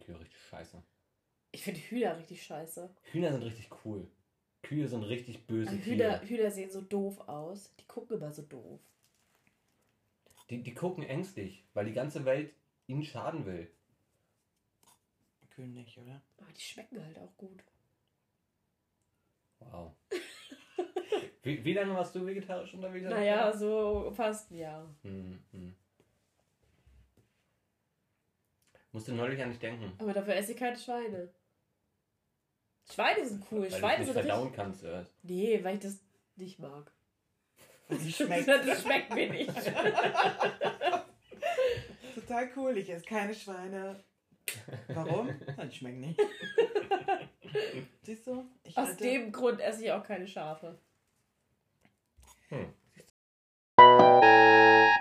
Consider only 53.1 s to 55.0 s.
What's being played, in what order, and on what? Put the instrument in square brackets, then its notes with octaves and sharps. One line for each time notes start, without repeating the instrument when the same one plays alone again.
[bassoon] B2 [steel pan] B5
[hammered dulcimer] G5
[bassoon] A2 [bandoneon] G#5 A#5